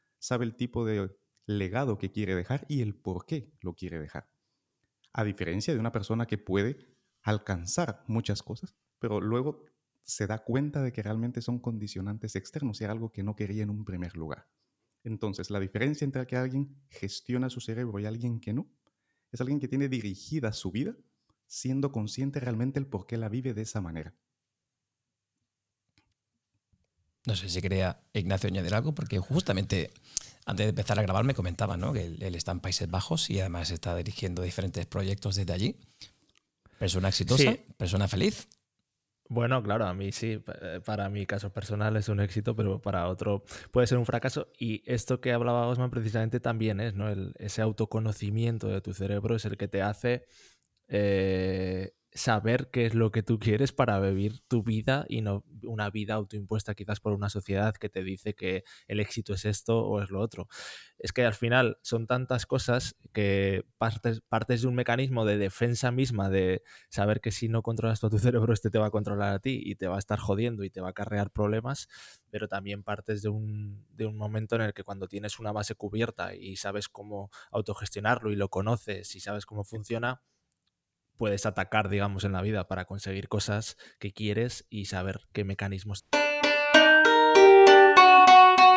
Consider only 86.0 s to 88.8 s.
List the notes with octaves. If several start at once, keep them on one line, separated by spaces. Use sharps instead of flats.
D4
D4
D#4
A#4
G4
D4
F#4
F#4
F#4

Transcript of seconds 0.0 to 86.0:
Sabe el tipo de legado que quiere dejar y el por qué lo quiere dejar. A diferencia de una persona que puede alcanzar muchas cosas, pero luego se da cuenta de que realmente son condicionantes externos y algo que no quería en un primer lugar. Entonces, la diferencia entre que alguien gestiona su cerebro y alguien que no es alguien que tiene dirigida su vida siendo consciente realmente el por qué la vive de esa manera. No sé si quería Ignacio añadir algo, porque justamente antes de empezar a grabar me comentaba ¿no? que él, está en Países Bajos y además está dirigiendo diferentes proyectos desde allí. Persona exitosa, persona feliz. Bueno, claro, a mí sí, para mi caso personal es un éxito, pero para otro puede ser un fracaso. Y esto que hablaba Osman precisamente también es, ¿no? ese autoconocimiento de tu cerebro es el que te hace eh, saber qué es lo que tú quieres para vivir tu vida y no una vida autoimpuesta quizás por una sociedad que te dice que el éxito es esto o es lo otro. Es que al final son tantas cosas que partes, partes de un mecanismo de defensa misma de saber que si no controlas todo tu cerebro este te va a controlar a ti y te va a estar jodiendo y te va a acarrear problemas, pero también partes de un, de un momento en el que cuando tienes una base cubierta y sabes cómo autogestionarlo y lo conoces y sabes cómo funciona, puedes atacar, digamos, en la vida para conseguir cosas que quieres y saber qué mecanismos